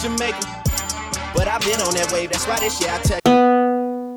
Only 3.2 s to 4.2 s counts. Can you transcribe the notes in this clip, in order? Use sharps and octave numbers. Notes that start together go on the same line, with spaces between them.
B3